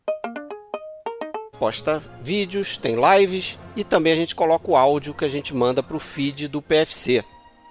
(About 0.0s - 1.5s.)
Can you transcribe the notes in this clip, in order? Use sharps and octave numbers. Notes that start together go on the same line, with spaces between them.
D#5
A#3
D4
G#4
D#5
A#4
D#4
A4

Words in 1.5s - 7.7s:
posta vídeos, tem lives e também a gente coloca o áudio que a gente manda para o feed do PFC.